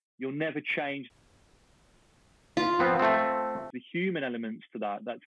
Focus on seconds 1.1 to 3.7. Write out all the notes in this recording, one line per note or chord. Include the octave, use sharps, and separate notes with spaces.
F4
F3 B3 C4
A3 C4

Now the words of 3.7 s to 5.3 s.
the human elements to that. That's